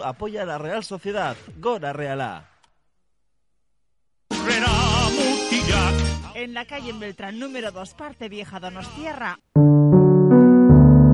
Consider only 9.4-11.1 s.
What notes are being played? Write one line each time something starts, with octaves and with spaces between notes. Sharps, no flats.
D3
F#3
B3
D2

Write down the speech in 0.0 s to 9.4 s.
apoya a la Real Sociedad. Gora Realá. En la calle en Beltrán número 2, parte vieja Donostierra